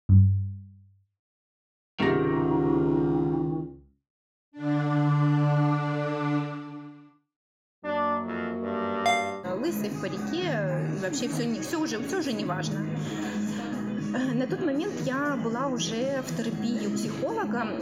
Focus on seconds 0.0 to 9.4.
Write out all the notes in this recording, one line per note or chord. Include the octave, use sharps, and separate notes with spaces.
G2
C#2 G#2 C3 D#3 A#6
D3 D4
F#2 F#3 A#3 D4
F2
G2
F5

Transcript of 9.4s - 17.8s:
лысой в парике, вообще все, не, все, уже, все уже не важно. На тот момент я была уже в терапии у психолога,